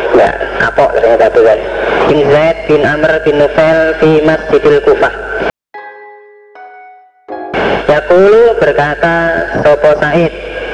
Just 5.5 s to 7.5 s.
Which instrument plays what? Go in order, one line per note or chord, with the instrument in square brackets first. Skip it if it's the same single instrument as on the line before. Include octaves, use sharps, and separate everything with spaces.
[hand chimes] G#4 B6 [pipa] C5 G#5
[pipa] F#5
[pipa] C3 G#5 [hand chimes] D#4 G#4 [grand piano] F#4 C5 F5